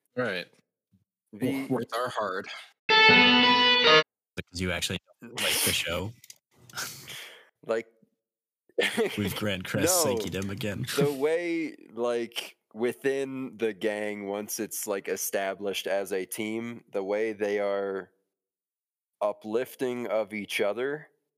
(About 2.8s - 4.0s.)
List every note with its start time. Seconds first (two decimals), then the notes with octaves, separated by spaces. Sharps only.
2.90 A4
3.10 B3
3.43 B4
3.84 A#4 D#5